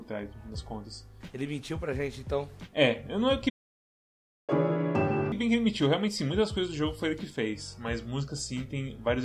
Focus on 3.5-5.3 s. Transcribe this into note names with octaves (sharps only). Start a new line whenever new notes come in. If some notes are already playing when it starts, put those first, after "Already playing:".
E3 D4 E4 G#4 A#4 C#5
G1 A2 G4 G5 E7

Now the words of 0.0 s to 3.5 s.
trás, no fim das contas. Ele mentiu pra gente, então. É, eu não é que